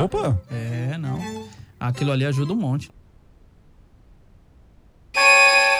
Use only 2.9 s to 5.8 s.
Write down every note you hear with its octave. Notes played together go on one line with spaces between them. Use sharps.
C#5 G5 A5 D#7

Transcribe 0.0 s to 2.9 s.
Opa! É, não. Aquilo ali ajuda um monte.